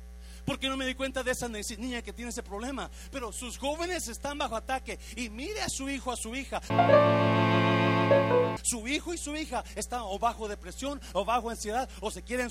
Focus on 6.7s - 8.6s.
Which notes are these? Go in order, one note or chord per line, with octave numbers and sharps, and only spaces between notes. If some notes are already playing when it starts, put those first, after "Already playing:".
Already playing: A2 F3 A3 C#4
F5
C#5
D5
C#5
B4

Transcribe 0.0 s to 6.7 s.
porque no me di cuenta de esa niña que tiene ese problema. Pero sus jóvenes están bajo ataque y mire a su hijo, a su hija.